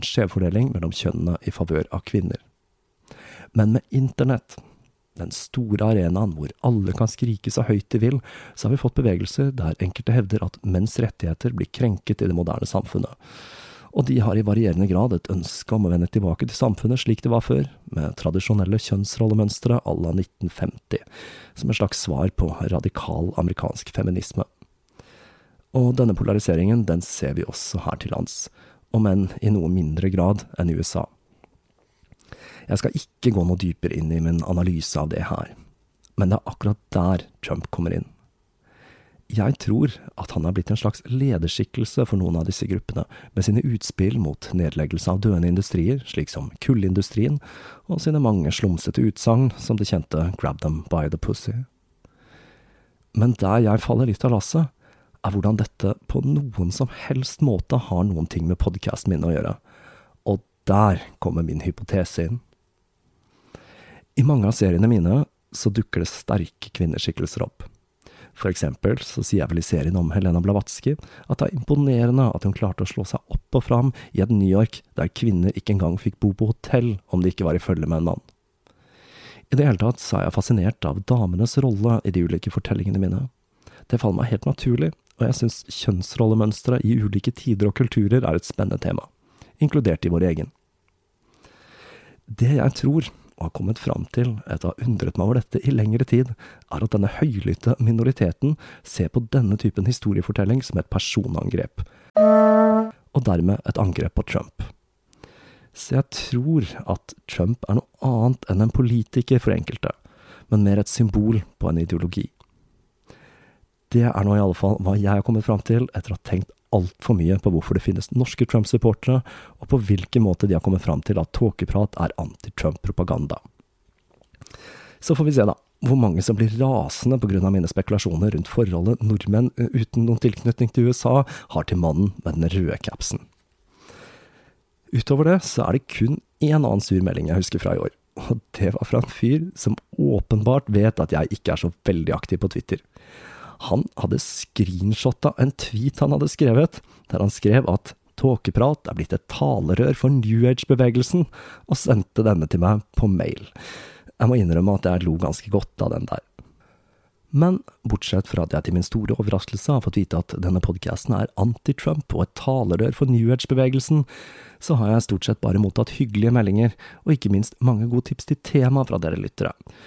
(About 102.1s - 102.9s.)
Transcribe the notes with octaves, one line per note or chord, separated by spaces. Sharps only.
A3 D#5